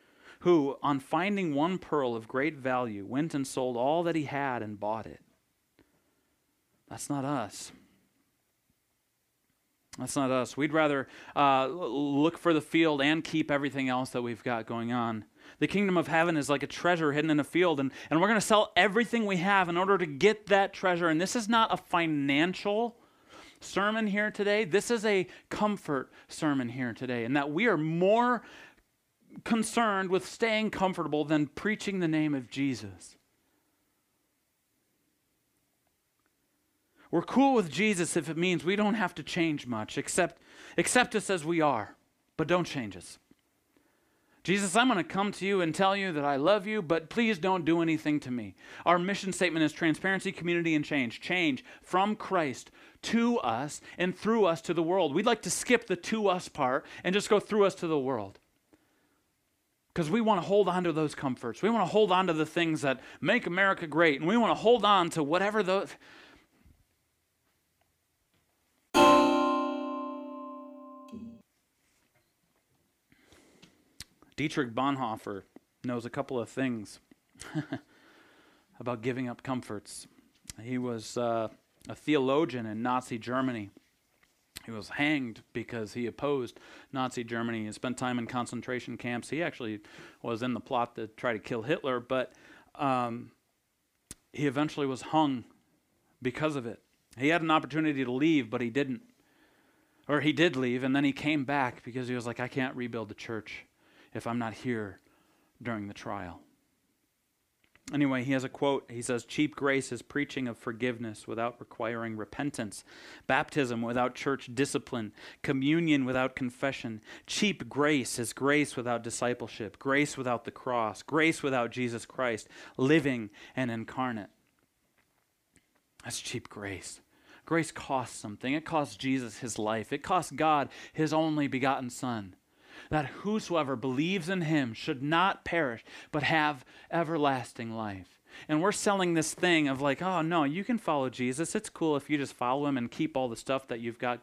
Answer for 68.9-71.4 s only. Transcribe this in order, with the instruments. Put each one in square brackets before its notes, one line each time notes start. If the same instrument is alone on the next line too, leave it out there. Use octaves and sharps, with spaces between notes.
[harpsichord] C4 D4 D#4 F4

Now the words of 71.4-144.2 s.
Dietrich Bonhoeffer knows a couple of things about giving up comforts. He was uh, a theologian in Nazi Germany. He was hanged because he opposed Nazi Germany. He spent time in concentration camps. He actually was in the plot to try to kill Hitler, but um, he eventually was hung because of it. He had an opportunity to leave, but he didn't. Or he did leave, and then he came back because he was like, I can't rebuild the church if I'm not here during the trial. Anyway, he has a quote. He says, Cheap grace is preaching of forgiveness without requiring repentance, baptism without church discipline, communion without confession. Cheap grace is grace without discipleship, grace without the cross, grace without Jesus Christ, living and incarnate. That's cheap grace. Grace costs something. It costs Jesus his life, it costs God his only begotten Son that whosoever believes in him should not perish, but have everlasting life. And we're selling this thing of like, oh, no, you can follow Jesus. It's cool if you just follow him and keep all the stuff that you've got